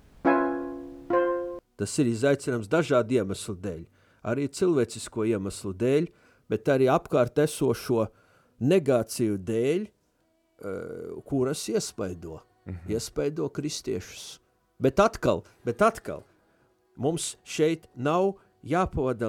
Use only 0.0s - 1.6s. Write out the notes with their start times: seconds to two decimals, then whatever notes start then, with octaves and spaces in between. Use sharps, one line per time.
0.25 C#4 F4 B4 E5 G#5
1.10 F4 C5